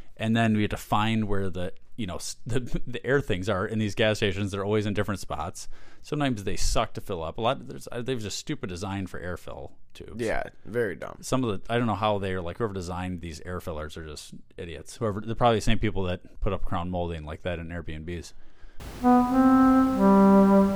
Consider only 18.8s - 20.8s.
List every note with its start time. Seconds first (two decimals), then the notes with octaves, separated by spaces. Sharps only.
19.01 B3
19.26 C4
19.91 G3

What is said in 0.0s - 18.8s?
and then we have to find where the you know the the air things are in these gas stations. They're always in different spots. Sometimes they suck to fill up. A lot there's uh, they've just stupid design for air fill tubes. yeah, very dumb. Some of the I don't know how they're like whoever designed these air fillers are just idiots. Whoever they're probably the same people that put up crown molding like that in Airbnbs.